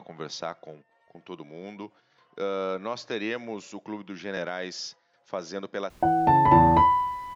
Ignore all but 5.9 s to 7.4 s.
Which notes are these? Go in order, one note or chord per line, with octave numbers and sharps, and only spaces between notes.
E3 F#5
C#3 A5
B5
E2 A5
B5